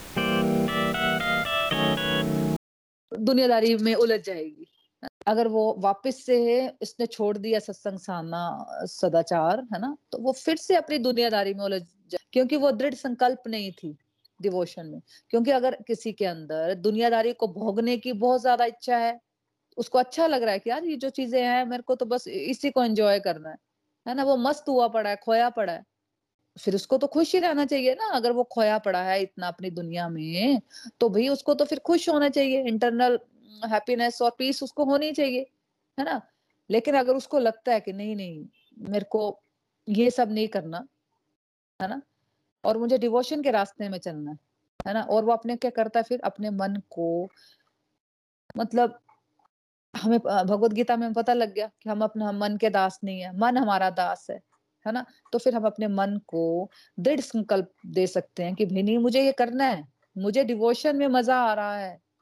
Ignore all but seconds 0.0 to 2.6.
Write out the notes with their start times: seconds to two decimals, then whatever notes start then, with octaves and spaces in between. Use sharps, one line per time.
0.17 E3 G3 A#3 C5 D5
0.68 D5 E5
0.94 E5 F#5
1.20 D#5 F5
1.45 D5 E5
1.71 D#3 F#3 A3 C#4 C#5 D#5
1.97 B4 C#5